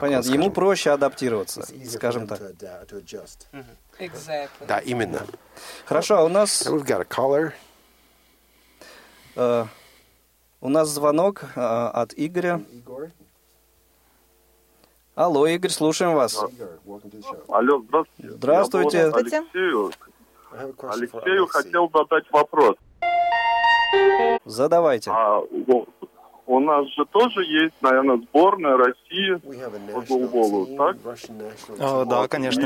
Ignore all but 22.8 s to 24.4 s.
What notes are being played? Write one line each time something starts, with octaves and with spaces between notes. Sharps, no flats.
F5
A#5
A#5
G4
A#3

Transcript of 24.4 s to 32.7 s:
Задавайте. А, у нас же тоже есть, наверное, сборная России по голболу, так? О, да, конечно.